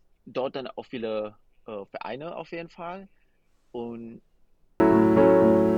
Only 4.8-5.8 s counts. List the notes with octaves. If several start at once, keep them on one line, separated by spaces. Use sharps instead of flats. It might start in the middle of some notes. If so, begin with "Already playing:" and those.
Already playing: A2 F#3 A3 C#4 E4
A2
F#3 A3 C#4 E4
A2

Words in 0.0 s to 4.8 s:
dort dann auch viele äh, Vereine auf jeden Fall und